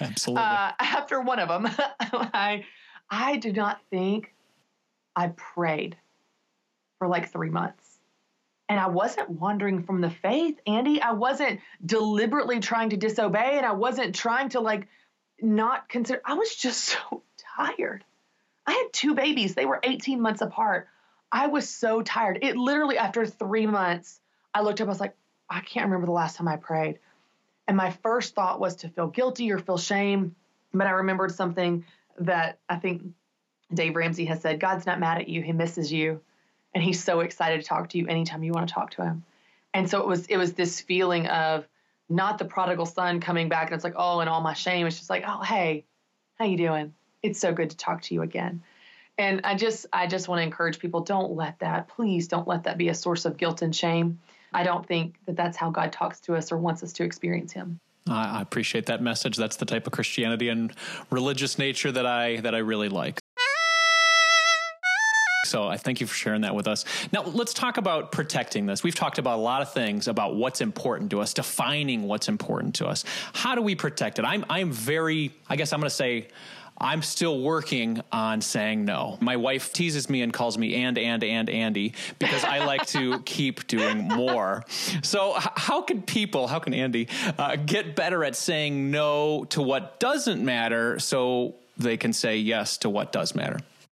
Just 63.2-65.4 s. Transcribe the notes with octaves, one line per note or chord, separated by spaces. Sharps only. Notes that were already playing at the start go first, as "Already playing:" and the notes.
B4
C#5
E5
F#5
A5
A5
F#5